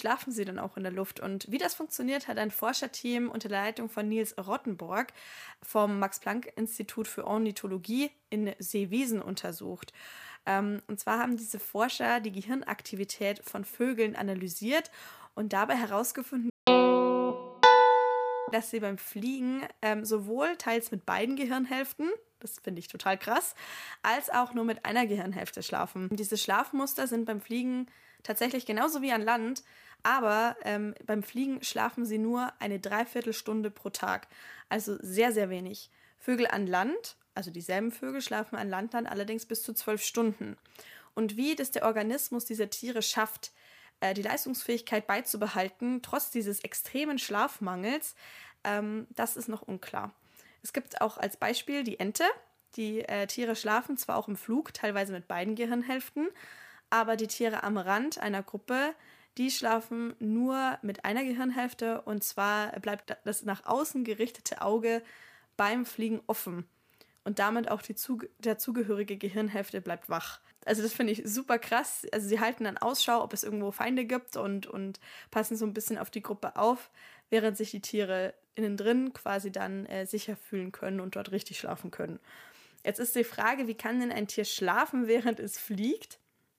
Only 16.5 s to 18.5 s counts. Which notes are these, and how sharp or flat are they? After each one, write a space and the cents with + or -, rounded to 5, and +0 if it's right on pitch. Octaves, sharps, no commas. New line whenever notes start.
F#3 -30 B3 +20
B4 +0 A5 +0